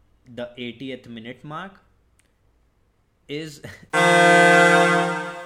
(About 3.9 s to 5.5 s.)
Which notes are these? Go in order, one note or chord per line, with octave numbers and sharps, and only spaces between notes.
D#3 F3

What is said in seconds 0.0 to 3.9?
the 80th minute mark is